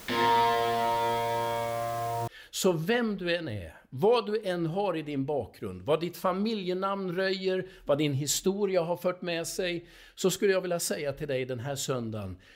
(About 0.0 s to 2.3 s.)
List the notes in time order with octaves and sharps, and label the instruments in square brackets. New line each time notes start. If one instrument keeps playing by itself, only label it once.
[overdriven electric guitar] A#2 A#3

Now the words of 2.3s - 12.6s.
Så vem du än är, vad du än har i din bakgrund, vad ditt familjenamn röjer, vad din historia har fört med sig, så skulle jag vilja säga till dig den här söndagen,